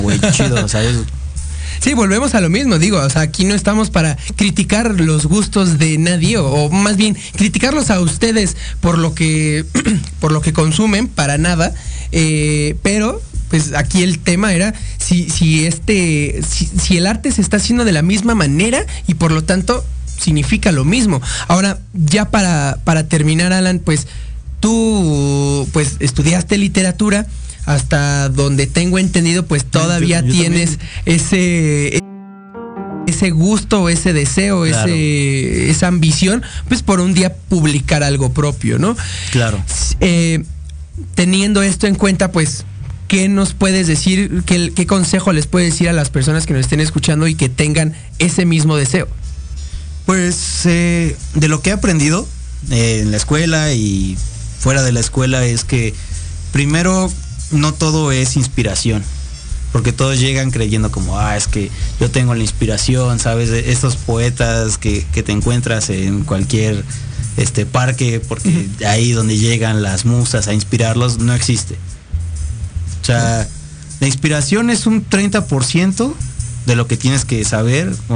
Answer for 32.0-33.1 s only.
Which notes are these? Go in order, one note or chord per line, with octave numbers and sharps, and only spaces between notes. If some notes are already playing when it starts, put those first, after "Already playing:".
Already playing: G3
A#3
G3
D#3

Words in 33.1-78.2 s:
ese gusto ese deseo Claro. ese esa ambición pues por un día publicar algo propio no Claro. Eh, teniendo esto en cuenta pues qué nos puedes decir qué, qué consejo les puedes decir a las personas que nos estén escuchando y que tengan ese mismo deseo Pues eh, de lo que he aprendido eh, en la escuela y fuera de la escuela es que primero no todo es inspiración. Porque todos llegan creyendo como, ah, es que yo tengo la inspiración, ¿sabes? Estos poetas que, que te encuentras en cualquier este parque, porque ahí donde llegan las musas a inspirarlos, no existe. O sea, la inspiración es un 30% de lo que tienes que saber o,